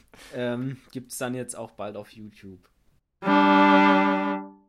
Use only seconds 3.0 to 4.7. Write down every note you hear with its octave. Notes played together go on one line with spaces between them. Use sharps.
G3 D4